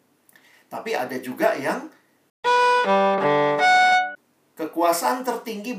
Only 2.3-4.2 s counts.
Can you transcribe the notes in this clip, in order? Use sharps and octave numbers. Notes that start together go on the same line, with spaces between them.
B4
G3
D3
F#5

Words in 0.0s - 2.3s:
Tapi ada juga yang